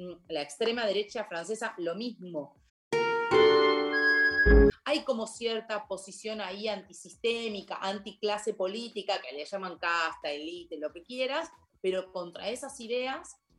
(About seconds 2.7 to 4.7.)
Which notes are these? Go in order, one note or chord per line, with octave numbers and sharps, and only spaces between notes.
A#4
D4 F#4 G4 A4 C6
G#6
A1 G#3 C#4